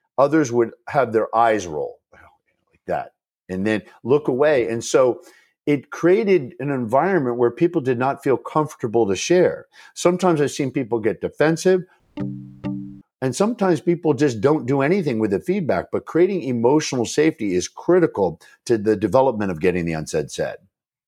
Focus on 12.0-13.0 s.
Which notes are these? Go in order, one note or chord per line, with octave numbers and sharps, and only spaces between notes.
C3 G3 D4
C3 G3 D4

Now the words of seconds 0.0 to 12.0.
others would have their eyes roll like that and then look away. And so it created an environment where people did not feel comfortable to share. Sometimes I've seen people get defensive,